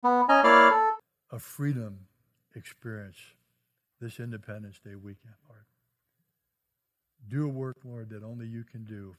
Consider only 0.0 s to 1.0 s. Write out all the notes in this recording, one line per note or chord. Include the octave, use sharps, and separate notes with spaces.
B3
C#4 D#5 G#5 A#5
A#3 E4 C#5 D5 F5 F6
A4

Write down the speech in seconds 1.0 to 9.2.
a freedom experience this Independence Day weekend, Lord. Do a work, Lord, that only you can do.